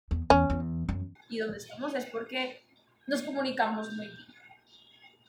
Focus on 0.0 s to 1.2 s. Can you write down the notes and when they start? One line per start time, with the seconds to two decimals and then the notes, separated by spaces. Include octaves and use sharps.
0.11 E2
0.30 E2 C#4
0.50 E2
0.89 F#2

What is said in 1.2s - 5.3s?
y donde estamos es porque nos comunicamos muy bien.